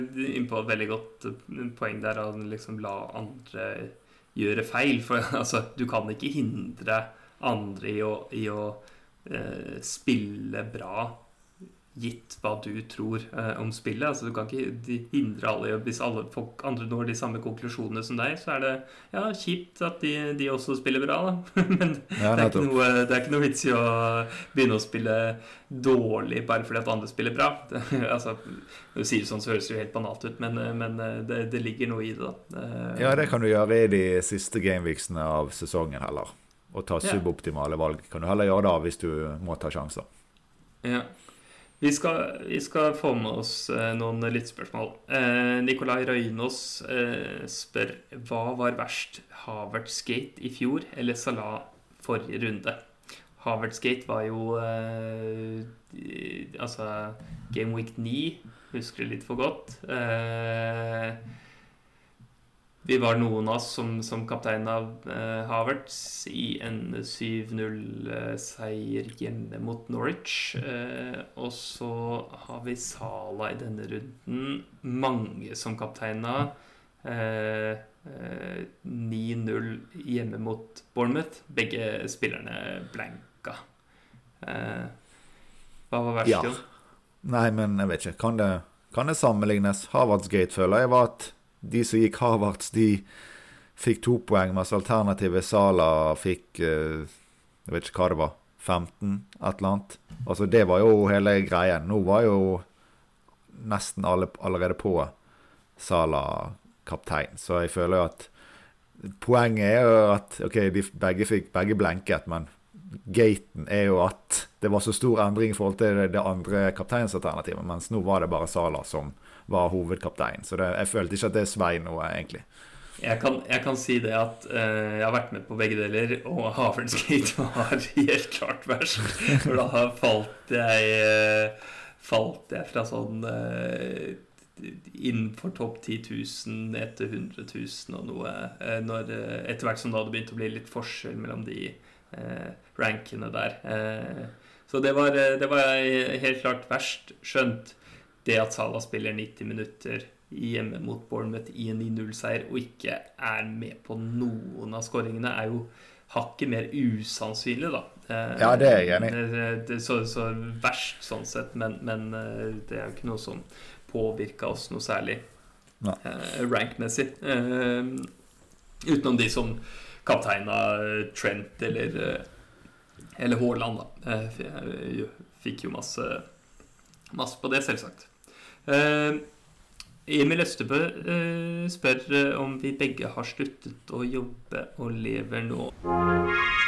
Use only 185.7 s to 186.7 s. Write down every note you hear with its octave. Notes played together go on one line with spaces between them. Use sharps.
F2 F4 G#4
C6 C#6 D#6 F6 G#6 A#6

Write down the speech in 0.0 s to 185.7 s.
er inne på et veldig godt poeng der å liksom la andre gjøre feil. For altså, du kan ikke hindre andre i å, i å eh, spille bra gitt hva du tror eh, om spillet. Altså, du kan ikke hindre alle Hvis alle folk, andre når de samme konklusjonene som deg, så er det ja, kjipt at de, de også spiller bra, da. Men ja, det, er noe, det, er ikke noe, vits i å begynne å spille dårlig bare fordi at andre spiller bra. Det, altså, Når du sier sånn, så høres det jo helt banalt ut, men, men det, det, ligger noe i det. da Ja, det kan du gjøre i de siste gameweeksene av sesongen heller. Og ta suboptimale valg. Kan du heller gjøre det hvis du må ta sjanser. Ja vi skal, vi skal, få med oss eh, noen lyttspørsmål. Eh, Nikolai Røynås eh, spør hva var verst, Havertz Skate i fjor eller Salah forrige runde? Havertz Skate var jo eh, Altså Game Week 9, husker det litt for godt. Eh, vi var noen av oss som, som kaptein av uh, Havertz i en 7-0-seier hjemme mot Norwich. Uh, og så har vi Sala i denne runden. Mange som kapteina. Uh, 9-0 hjemme mot Bournemouth. Begge spillerne blanka. hva var verst, ja. Nei, men jeg vet ikke. Kan det kan det sammenlignes. Harvardsgate føler jeg var at de som gikk Harvards, de fikk to poeng, mens alternativet Sala fikk eh, Jeg vet ikke hva det var. 15, et eller annet. Altså, det var jo hele greien. Nå var jo nesten alle allerede på Sala kaptein, så jeg føler jo at Poenget er jo at ok, de begge fikk begge blenket, men gaten er jo at det var så stor endring i forhold til det andre kapteinsalternativet, mens nå var det bare Sala som var hovedkaptein. Så det, jeg følte ikke at det svei noe, egentlig. Jeg kan, jeg kan, si det at uh, jeg har vært med på begge deler, og Havelsgate var helt klart verst. For da falt jeg, uh, falt jeg fra sånn uh, innenfor topp 10 000 ned til 100 000 og noe. Når, etter hvert som det begynte å bli litt forskjell mellom de rankene der. så det var, det var helt klart verst. Skjønt det at Salah spiller 90 minutter hjemme mot Bournemouth i en 9-0-seier og ikke er med på noen av skåringene, er jo hakket mer usannsynlig, da. Eh, ja, det er jeg enig i. Så, så, verst sånn sett, men, men, eh, det er jo ikke noe som påvirka oss noe særlig eh, rankmessig. Eh, utenom de som kapteina Trent eller, eller Haaland, da. Jeg fikk jo masse, masse på det, selvsagt. Eh, Emil Østebø uh, spør uh, om vi begge har sluttet å jobbe og lever nå